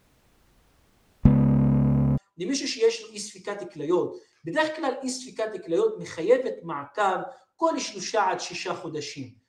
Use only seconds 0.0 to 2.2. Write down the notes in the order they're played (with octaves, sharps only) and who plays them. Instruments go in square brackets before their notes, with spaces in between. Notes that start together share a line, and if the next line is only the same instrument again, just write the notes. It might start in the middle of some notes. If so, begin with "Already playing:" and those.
[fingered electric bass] C#2 C#3 G#3 B3